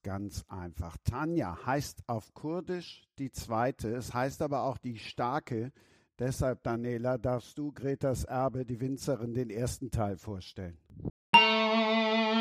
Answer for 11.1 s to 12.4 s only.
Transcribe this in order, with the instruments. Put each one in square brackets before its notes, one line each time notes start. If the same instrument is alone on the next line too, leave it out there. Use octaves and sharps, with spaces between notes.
[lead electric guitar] A3 [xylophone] A#5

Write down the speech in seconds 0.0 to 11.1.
Ganz einfach. Tanja heißt auf Kurdisch die zweite, es heißt aber auch die starke. Deshalb, Daniela, darfst du Gretas Erbe, die Winzerin, den ersten Teil vorstellen.